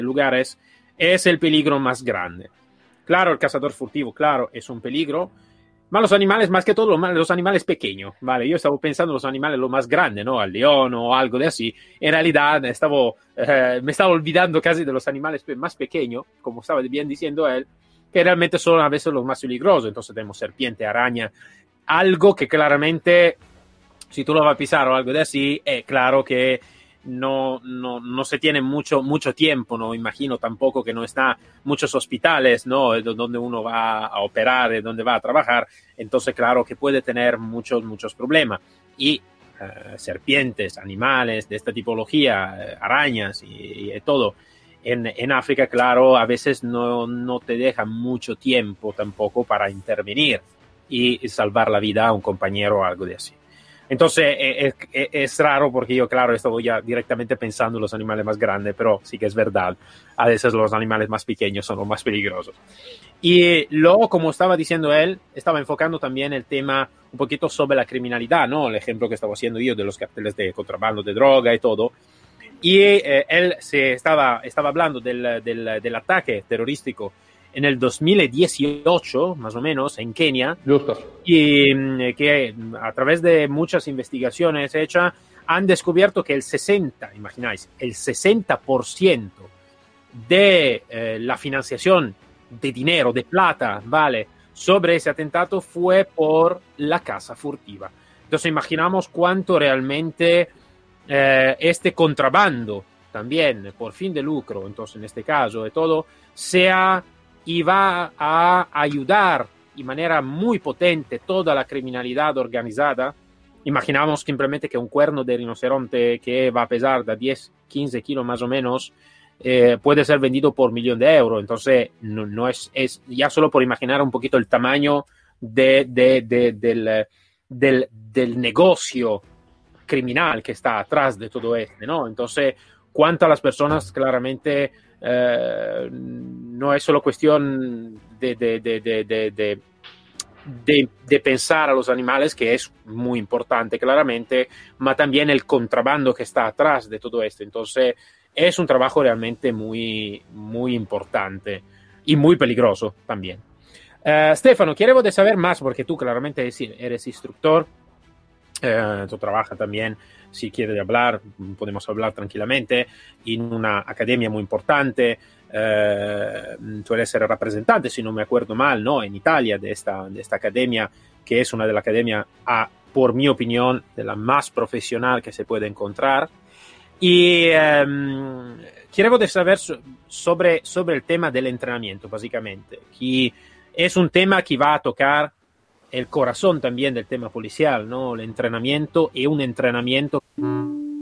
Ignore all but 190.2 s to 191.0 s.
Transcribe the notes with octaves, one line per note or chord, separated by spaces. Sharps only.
B2 D4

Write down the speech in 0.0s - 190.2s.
lugar, es, es el peligro más grande. Claro, el cazador furtivo, claro, es un peligro, pero los animales, más que todo, los animales pequeños, ¿vale? Yo estaba pensando en los animales lo más grandes, ¿no? Al león o algo de así. En realidad, estaba, eh, me estaba olvidando casi de los animales más pequeños, como estaba bien diciendo él, que realmente son a veces los más peligrosos. Entonces tenemos serpiente, araña, algo que claramente, si tú lo vas a pisar o algo de así, es claro que no, no, no se tiene mucho, mucho tiempo, no imagino tampoco que no está muchos hospitales, ¿no? Donde uno va a operar, donde va a trabajar, entonces claro que puede tener muchos, muchos problemas. Y serpientes, animales de esta tipología, arañas y, y todo, en, en, África, claro, a veces no, no, te dejan mucho tiempo tampoco para intervenir y salvar la vida a un compañero o algo de así. Entonces e, es, es, es, raro porque yo, claro, estoy ya directamente pensando en los animales más grandes, pero sí que es verdad. A veces los animales más pequeños son los más peligrosos. Y luego, como estaba diciendo él, estaba enfocando también el tema un poquito sobre la criminalidad, ¿no? El ejemplo que estaba haciendo yo de los carteles de contrabando de droga y todo. Y eh, él se estaba, estaba hablando del, del, del, ataque terrorístico en el 2018, más o menos, en Kenia. Justo. Y mm, que a través de muchas investigaciones hechas han descubierto que el 60, imagináis, el 60% de eh, la financiación de dinero, de plata, ¿vale? Sobre ese atentado fue por la casa furtiva. Entonces imaginamos cuánto realmente eh, este contrabando también por fin de lucro, entonces en este caso de todo, sea y va a ayudar de manera muy potente toda la criminalidad organizada. Imaginamos simplemente que un cuerno de rinoceronte que va a pesar de 10, 15 kilos más o menos, eh, puede ser vendido por millón de euros. Entonces, no, es, ya solo por imaginar un poquito el tamaño de, de, de, del, del, del negocio criminal que está atrás de todo este, ¿no? Entonces, cuanto a las personas, claramente eh, no es solo cuestión de, de, de, de, pensar a los animales, que es muy importante claramente, pero también el contrabando que está atrás de todo esto. Entonces, es un trabajo realmente muy, muy importante y muy peligroso también. Uh, Stefano, quiero saber más, porque tú claramente eres, eres instructor, uh, tú trabajas también, si quieres hablar, podemos hablar tranquilamente, en una academia muy importante, uh, tú eres el representante, si no me acuerdo mal, ¿no? en Italia de esta, de esta academia, que es una de las academias, por mi opinión, de la más profesional que se puede encontrar. Y um, quiero saber sobre, sobre el tema del entrenamiento, básicamente, que es un tema que va a tocar el corazón también del tema policial, ¿no? El entrenamiento y un entrenamiento